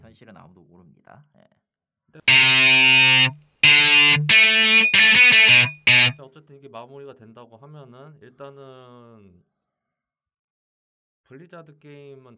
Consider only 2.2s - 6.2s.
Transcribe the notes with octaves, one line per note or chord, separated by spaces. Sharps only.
C3
D3
A3
G3
A3
B3
A3
B2
B2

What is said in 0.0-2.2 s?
현실은 아무도 모릅니다. 예. 근데